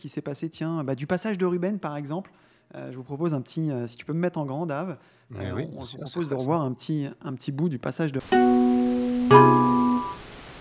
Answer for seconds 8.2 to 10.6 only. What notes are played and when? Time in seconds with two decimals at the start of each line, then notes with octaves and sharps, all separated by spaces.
8.32 B3 F#4
9.31 C3 D#4 F4 G#4 B5 D6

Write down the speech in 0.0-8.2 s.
qui s'est passé, tiens, bah, du passage de Ruben, par exemple. Euh, je vous propose un petit, euh, si tu peux me mettre en grand, Dave. Euh, oui, on vous propose de revoir un petit, un petit bout du passage de